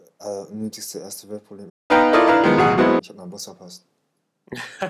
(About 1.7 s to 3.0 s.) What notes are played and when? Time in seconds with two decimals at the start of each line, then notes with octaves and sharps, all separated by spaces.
1.90 B3 D#4 B4 F5 G5 A#5
2.13 E4 F4 A4 A#4 D5 D#5
2.27 D4 E4 B4 F5 A#5
2.44 D#3 F3 G#3 B3
2.58 A1 B2 F#3 G#4 F#5
2.78 F#3 G#3 B3 C4 E4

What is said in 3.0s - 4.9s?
Ich habe meinen Bus verpasst.